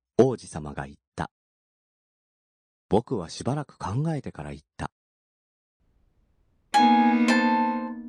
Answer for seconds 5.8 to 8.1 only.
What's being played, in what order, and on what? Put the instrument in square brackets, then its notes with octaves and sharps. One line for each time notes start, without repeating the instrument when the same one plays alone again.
[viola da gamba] A#3 B3 D#4 [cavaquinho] G#5
[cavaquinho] C5 A5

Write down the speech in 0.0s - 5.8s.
王子様が言った。僕はしばらく考えてから言った。